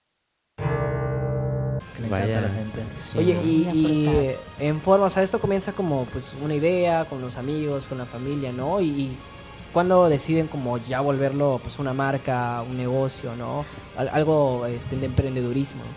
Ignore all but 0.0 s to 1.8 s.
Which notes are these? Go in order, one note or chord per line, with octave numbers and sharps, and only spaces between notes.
D#1 C2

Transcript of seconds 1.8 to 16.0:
que le Vaya. encanta a la gente. Sí, Oye, y, en forma, o sea, esto comienza como pues una idea con los amigos, con la familia, ¿no? Y, y cuando deciden como ya volverlo pues una marca, un negocio, ¿no? Al- algo este, de emprendedurismo.